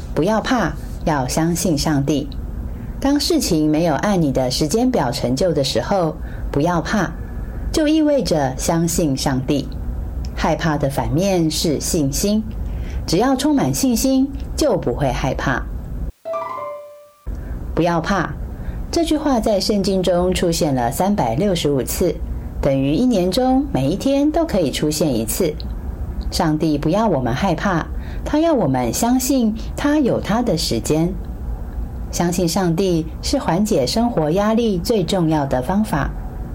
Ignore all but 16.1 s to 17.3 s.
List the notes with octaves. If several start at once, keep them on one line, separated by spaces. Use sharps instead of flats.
E5
D6
B5
C6
D5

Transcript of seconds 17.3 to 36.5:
不要怕，这句话在圣经中出现了三百六十五次，等于一年中每一天都可以出现一次。上帝不要我们害怕，他要我们相信他有他的时间。相信上帝是缓解生活压力最重要的方法。